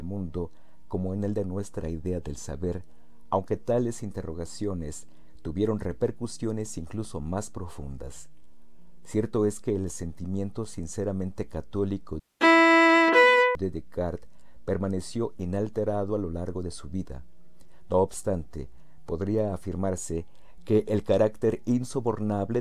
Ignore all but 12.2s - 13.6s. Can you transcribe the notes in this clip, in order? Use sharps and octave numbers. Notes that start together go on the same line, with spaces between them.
E4
B4